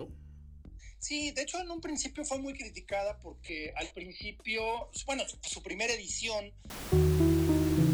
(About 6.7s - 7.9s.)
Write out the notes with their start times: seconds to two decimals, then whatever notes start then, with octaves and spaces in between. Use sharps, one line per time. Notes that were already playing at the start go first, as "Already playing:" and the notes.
6.92 E2 D#3 F#4
7.20 E4
7.49 D#4
7.77 C#3 E3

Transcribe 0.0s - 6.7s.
¿no? Sí, de hecho en un principio fue muy criticada porque al principio, bueno, su, su primera edición